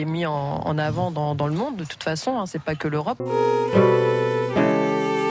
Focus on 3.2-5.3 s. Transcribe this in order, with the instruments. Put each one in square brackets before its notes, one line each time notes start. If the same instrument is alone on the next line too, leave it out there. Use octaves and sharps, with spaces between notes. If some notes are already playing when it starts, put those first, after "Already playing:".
Already playing: [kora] B2 C4
[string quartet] G#4 A#4
[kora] B2 G3 C4 [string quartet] A4 B4
[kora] C#3 E3 G#3 [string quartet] G4 A4